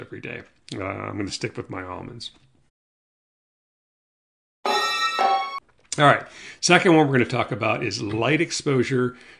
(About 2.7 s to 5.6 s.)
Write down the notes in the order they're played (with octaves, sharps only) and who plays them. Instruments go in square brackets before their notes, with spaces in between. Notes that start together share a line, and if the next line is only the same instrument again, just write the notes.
[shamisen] G#4 G#5 [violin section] D6 E6 A#6
[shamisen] C#5 G5 [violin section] C#6